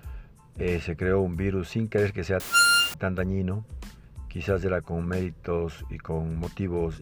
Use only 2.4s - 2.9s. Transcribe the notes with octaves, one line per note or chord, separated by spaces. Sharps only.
F6